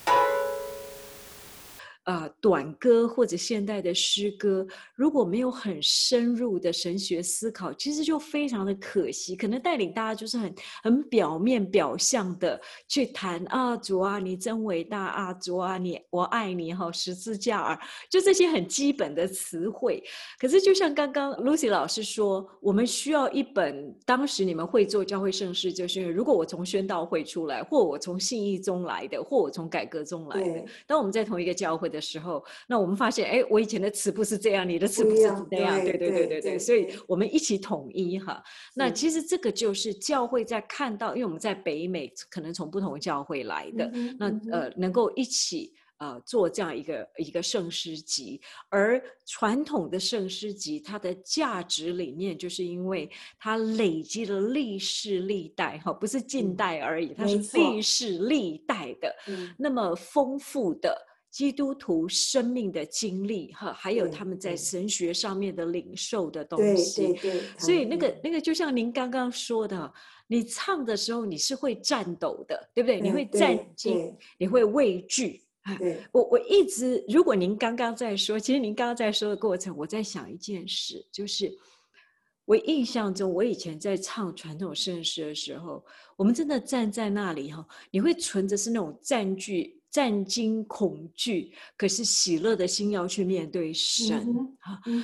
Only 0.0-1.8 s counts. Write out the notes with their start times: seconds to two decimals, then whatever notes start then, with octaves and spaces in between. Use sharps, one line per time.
0.07 G#3 A4 B4 C#5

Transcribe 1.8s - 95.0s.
呃，短歌或者现代的诗歌，如果没有很深入的神学思考，其实就非常的可惜。可能带领大家就是很很表面表象的去谈啊，主啊，你真伟大啊，主啊，你我爱你哈，十字架儿，就这些很基本的词汇。可是就像刚刚 Lucy 老师说，我们需要一本当时你们会做教会盛世，就是如果我从宣道会出来，或我从信义中来的，或我从改革中来的，当我们在同一个教会。的时候，那我们发现，哎，我以前的词不是这样，你的词不是这样，对对对对对，所以我们一起统一哈。那其实这个就是教会在看到，因为我们在北美，可能从不同教会来的，那呃，能够一起呃做这样一个一个圣诗集，而传统的圣诗集，它的价值理念，就是因为它累积了历世历代哈，不是近代而已，它是历世历代的那么丰富的。基督徒生命的经历，哈，还有他们在神学上面的领受的东西，对对。所以那个那个，就像您刚刚说的，你唱的时候你是会颤抖的，对不对？你会战惊，你会畏惧。对，我我一直，如果您刚刚在说，其实您刚刚在说的过程，我在想一件事，就是我印象中，我以前在唱传统圣诗的时候，我们真的站在那里哈，你会存着是那种占据。战惊恐惧，可是喜乐的心要去面对神哈。